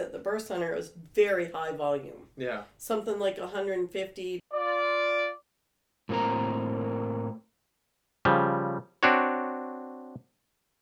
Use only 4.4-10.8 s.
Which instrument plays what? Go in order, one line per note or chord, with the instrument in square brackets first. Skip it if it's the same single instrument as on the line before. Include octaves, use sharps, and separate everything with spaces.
[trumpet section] F4 D5
[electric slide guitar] A2 A#3 C4 A#4 A#5
[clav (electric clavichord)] C#3 F3 G3
C4 D4 F#4 C#5